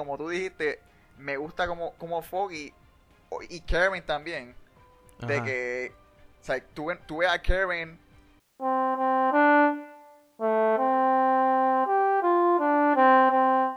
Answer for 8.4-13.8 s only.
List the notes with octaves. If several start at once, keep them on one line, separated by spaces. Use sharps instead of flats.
C4
C4
D4
A3
C4
G4
F4
D4
C4
C4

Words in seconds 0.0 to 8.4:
como tú dijiste, me gusta como, como Foggy y Karen también. De que, o sea, tú, tú ves a Karen,